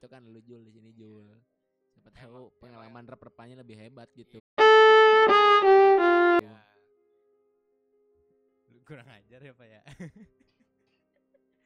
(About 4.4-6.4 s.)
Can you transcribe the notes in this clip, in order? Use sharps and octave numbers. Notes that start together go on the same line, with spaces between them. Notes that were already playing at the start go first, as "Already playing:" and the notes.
A4
G#4
G4
F4